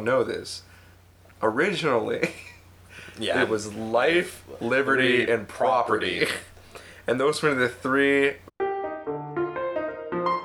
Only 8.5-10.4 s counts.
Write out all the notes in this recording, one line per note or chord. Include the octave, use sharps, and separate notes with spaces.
G4
D#4
D3
F4
C5
D#4
A#4
F3
C6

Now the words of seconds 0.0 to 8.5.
know this. Originally, yeah, it was life, liberty, and property. And those were the three